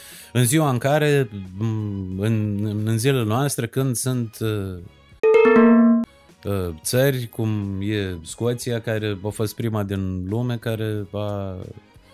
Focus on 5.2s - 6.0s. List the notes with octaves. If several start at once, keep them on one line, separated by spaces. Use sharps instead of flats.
A4
A#4
B3
A#3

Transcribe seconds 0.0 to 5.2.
În ziua în care, m, în, în zilele noastre, când sunt uh,